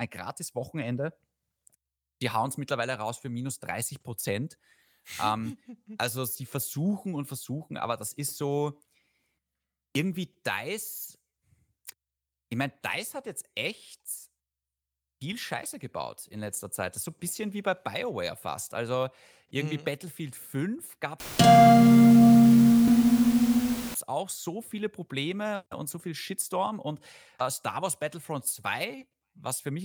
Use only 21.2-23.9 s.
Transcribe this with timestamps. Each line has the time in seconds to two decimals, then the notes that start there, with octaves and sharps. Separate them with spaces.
21.39 C#3 F3 G3 A#3 F5
22.87 B3